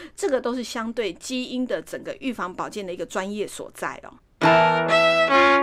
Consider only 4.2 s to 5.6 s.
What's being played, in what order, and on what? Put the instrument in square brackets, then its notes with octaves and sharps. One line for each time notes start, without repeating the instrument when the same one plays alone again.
[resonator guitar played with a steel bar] E2 E3 A5 [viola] A#4
[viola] E5
C#4 F4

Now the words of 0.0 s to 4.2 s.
这个都是相对基因的整个预防保健的一个专业所在哦。